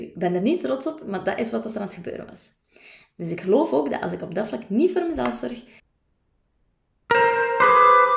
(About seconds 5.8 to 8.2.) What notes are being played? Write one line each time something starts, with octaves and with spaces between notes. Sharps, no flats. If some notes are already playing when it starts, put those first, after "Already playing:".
A#4 C5
G#4 B4 C5 D6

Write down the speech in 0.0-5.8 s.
Ik ben er niet trots op, maar dat is wat er aan het gebeuren was. Dus ik geloof ook dat als ik op dat vlak niet voor mezelf zorg,